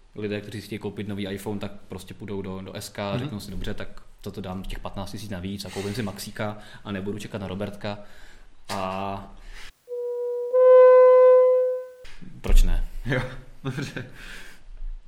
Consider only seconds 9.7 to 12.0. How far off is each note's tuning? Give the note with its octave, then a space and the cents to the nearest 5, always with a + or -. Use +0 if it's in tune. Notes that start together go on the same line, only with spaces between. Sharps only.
B4 -30
B4 +45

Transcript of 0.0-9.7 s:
Lidé, kteří si chtějí koupit nový iPhone, tak prostě půjdou do, do SK, mm-hmm. řeknou si dobře, tak toto dám těch 15 000 navíc a koupím si Maxíka a nebudu čekat na Robertka. A